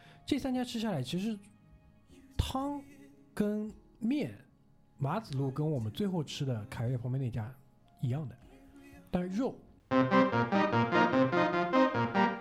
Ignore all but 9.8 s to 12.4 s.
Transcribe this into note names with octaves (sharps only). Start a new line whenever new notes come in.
C3
G3 C4
A#2
G3 D#4
A#2
F3 A#3 D#4
C3
F3 D#4
F3
C4 D#4
A#2
G3 A#3